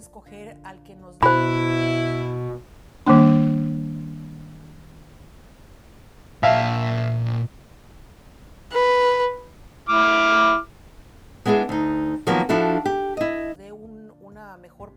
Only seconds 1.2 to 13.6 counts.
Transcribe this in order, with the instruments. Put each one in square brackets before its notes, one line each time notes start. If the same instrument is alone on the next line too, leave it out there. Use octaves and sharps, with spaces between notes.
[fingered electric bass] B2 [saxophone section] E4 [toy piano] C5 B5
[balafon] D#3 G3 A#3 D4
[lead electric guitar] A#2 A5 [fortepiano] E5 F5
[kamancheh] B4
[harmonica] E4 D6 F6
[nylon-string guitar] G#3 B3 D4 E4 G#4
D2 D#4
D#3 F3 F#3 A#3 B3
F3 D4 E4 F#4 A4
G4
E4 D#5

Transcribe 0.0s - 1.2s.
a escoger al que nos